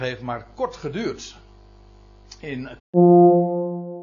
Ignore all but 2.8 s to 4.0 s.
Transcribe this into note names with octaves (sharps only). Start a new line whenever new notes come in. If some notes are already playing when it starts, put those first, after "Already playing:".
F3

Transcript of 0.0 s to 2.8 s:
heeft maar kort geduurd. In